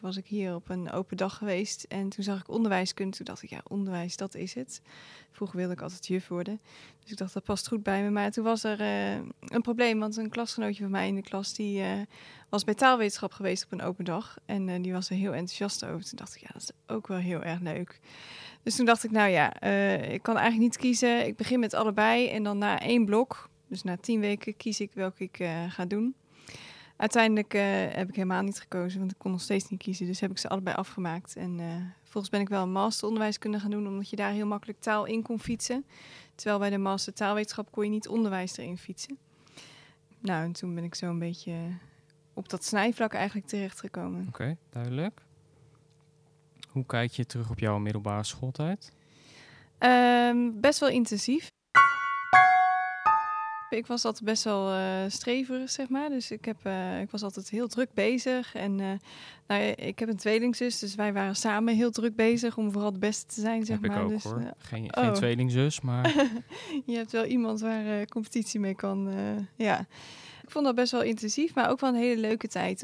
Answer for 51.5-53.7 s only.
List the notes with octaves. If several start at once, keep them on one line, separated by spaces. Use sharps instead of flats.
C#6 F6 F#6 B6
F#5 C#6 G#6 C7
A5 D#6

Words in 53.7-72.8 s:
Ik was altijd best wel uh, streverig, zeg maar. Dus ik, heb, uh, ik was altijd heel druk bezig. En uh, nou, ik heb een tweelingzus, dus wij waren samen heel druk bezig om vooral het beste te zijn, zeg heb maar. Ik ook, dus, hoor. Geen, geen oh. tweelingzus, maar... je hebt wel iemand waar competitie mee kan, ja. Ik vond dat best wel intensief, maar ook wel een hele leuke tijd.